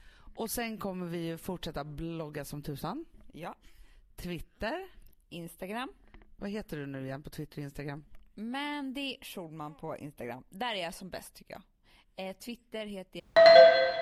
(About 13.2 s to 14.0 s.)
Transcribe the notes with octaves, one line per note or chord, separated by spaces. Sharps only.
E5
F5
C5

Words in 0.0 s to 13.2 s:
Och sen kommer vi fortsätta blogga som tusan. Ja. Twitter. Instagram. Vad heter du nu igen på Twitter och Instagram? Mandy Schulman på Instagram. Där är jag som bäst tycker jag. Eh, Twitter heter